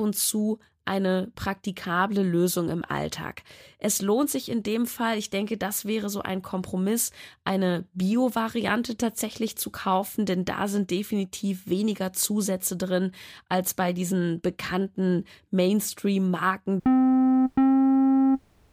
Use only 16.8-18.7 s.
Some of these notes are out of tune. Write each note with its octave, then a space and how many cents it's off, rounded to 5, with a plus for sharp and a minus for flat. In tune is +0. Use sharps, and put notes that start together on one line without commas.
C4 -15
C4 +40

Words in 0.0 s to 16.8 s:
und zu eine praktikable Lösung im Alltag. Es lohnt sich in dem Fall, ich denke, das wäre so ein Kompromiss, eine Bio-Variante tatsächlich zu kaufen, denn da sind definitiv weniger Zusätze drin als bei diesen bekannten Mainstream-Marken,